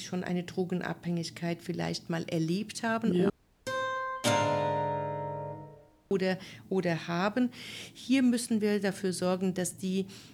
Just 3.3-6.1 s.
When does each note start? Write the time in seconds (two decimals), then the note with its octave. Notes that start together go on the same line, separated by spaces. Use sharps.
3.67 C5
4.24 G#2 D3 A#4 B4 F5